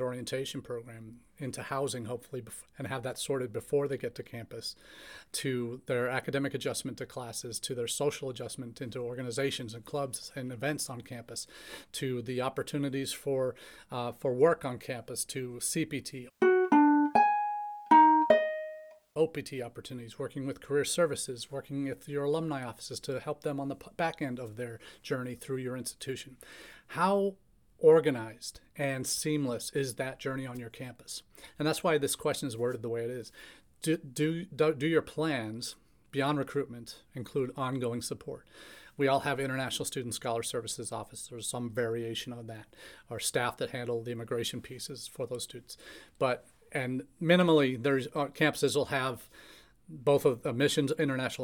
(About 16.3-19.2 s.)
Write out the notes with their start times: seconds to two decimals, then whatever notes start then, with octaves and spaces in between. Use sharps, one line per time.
16.42 F#4
16.72 D4
17.15 G#5
17.91 D#4
18.30 D#5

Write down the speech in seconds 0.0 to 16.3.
orientation program into housing, hopefully, and have that sorted before they get to campus, to their academic adjustment to classes, to their social adjustment into organizations and clubs and events on campus, to the opportunities for uh, for work on campus, to CPT,